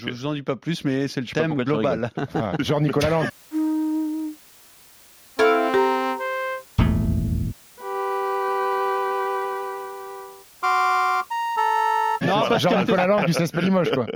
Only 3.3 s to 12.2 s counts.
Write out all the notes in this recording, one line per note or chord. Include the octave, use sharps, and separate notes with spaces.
D#4
C4 E4 A4 F5 C#6
G4 A#5
C5
D#1 G#1 E2 A3
G4 B4
F#4 C6 D6 F6
A#5
A4 A#5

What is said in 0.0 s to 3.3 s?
je, je vous en dis pas plus, mais c'est le sais pas thème global. Ah, genre Nicolas Lang.